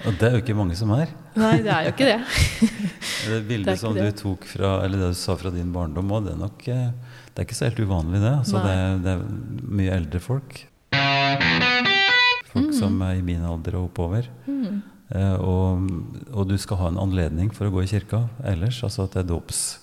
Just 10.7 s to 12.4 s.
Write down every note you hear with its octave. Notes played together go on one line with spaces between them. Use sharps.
C#3
E2
B3
G4
B4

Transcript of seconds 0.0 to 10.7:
Og det er jo ikke mange som er. Nei, det er jo ikke det. Det bildet Det som det. du tok fra, eller det du sa fra din barndom òg, det er nok eh, Det er ikke så helt uvanlig, det. Altså, det, det er mye eldre folk.